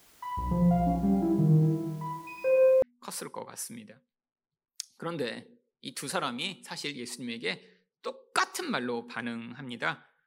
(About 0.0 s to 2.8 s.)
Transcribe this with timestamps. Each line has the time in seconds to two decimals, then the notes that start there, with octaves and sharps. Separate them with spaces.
0.22 B5
0.37 B1
0.51 F3
0.71 F5
0.87 C#4
1.03 G3
1.22 E4
1.38 D#3
1.62 E4
2.01 B5
2.27 D#7
2.44 C5